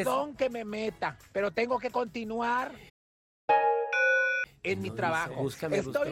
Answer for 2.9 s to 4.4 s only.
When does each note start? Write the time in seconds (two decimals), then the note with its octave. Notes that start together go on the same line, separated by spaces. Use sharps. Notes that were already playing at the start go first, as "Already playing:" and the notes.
3.49 A#4 C#5 D#5 G#5
3.93 C5 F#6 D7 D#7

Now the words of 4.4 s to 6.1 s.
en mi trabajo. búscame, Estoy búscame.